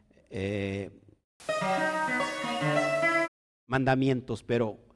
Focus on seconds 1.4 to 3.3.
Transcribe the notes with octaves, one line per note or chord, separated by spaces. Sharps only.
D#5
F#3
D#4
B3
C#5
A#3
D3
E5
E4